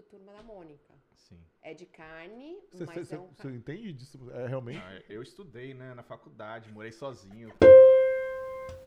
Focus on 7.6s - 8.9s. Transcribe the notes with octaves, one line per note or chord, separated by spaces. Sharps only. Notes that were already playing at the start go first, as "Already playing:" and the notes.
C5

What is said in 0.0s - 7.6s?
Turma da Mônica. Sim. É de carne, Você, mas você- é um. você entende disso? É realmente? Ah, eu estudei, né, na faculdade, morei sozinho.